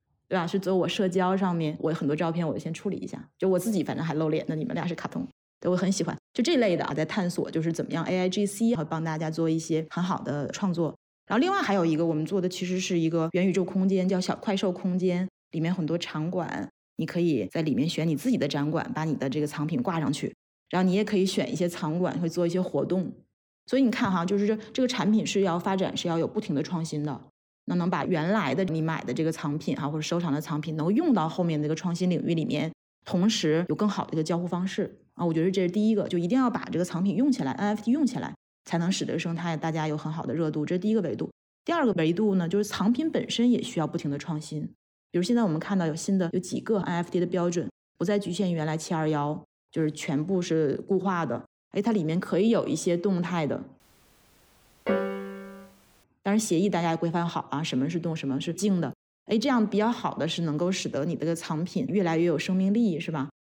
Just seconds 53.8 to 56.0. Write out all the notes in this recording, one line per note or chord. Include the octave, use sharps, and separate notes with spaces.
G3 B4 C#5